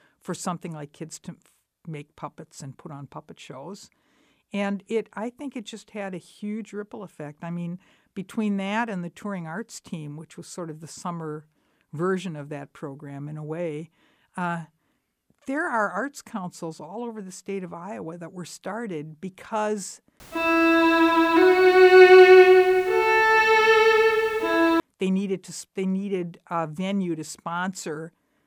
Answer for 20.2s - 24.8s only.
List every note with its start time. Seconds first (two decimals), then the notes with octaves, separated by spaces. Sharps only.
20.34 E4
21.36 F#4
22.89 A4
24.42 E4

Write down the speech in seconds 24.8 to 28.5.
they needed to they needed a venue to sponsor